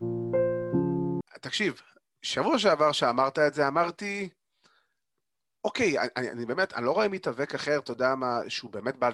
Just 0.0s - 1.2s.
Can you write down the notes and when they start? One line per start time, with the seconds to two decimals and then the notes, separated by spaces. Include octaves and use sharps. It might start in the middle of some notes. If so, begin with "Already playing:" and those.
Already playing: A#2 F3
0.33 C5
0.72 C#3 F3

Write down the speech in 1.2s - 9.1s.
תקשיב, שבוע שעבר שאמרת את זה, אמרתי, אוקיי, אני, אני באמת, אני לא רואה מתאבק אחר, אתה יודע מה, שהוא באמת בעל